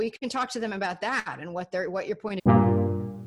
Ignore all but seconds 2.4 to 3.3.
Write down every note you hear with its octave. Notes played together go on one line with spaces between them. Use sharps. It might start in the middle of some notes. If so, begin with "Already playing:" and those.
G2 A#2